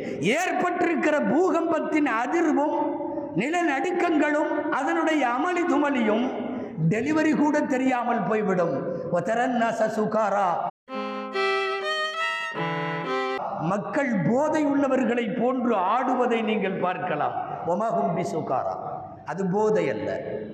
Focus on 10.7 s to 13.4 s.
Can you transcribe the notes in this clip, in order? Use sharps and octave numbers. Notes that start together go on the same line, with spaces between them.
G#3 C4
G4 E5
D#5
E5 A#5
D3 E3
C4 G4